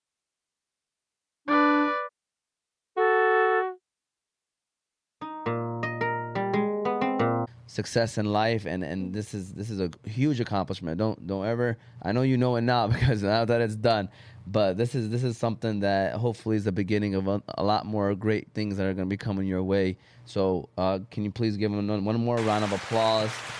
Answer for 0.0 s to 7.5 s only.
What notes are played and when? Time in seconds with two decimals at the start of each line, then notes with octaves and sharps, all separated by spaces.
1.48 D4 B4 D5
2.97 F#4 A4
5.21 D#4
5.46 A#2
5.83 D#5
6.01 A#4
6.35 G3
6.53 G#3
6.85 B3
7.01 C4
7.19 A#2